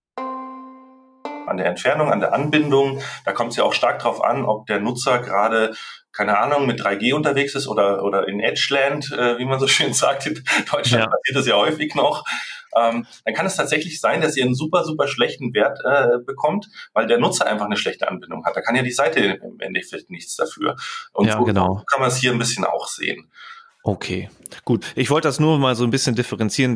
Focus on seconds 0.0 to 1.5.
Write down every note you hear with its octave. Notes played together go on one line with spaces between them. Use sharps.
C4
D4